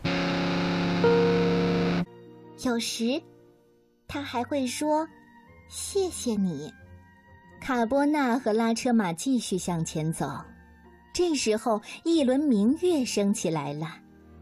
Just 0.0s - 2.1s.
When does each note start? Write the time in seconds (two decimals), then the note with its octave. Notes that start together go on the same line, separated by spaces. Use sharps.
0.05 F3 C#4
1.04 A#4